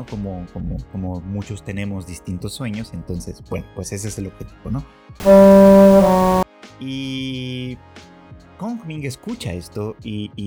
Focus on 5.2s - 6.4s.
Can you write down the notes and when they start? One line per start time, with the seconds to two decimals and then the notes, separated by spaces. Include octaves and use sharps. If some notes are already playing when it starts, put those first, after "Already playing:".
5.26 G3
6.01 F#3